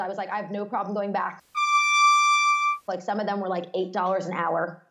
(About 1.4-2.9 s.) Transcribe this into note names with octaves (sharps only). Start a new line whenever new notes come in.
D6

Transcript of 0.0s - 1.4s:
I was like, I have no problem going back.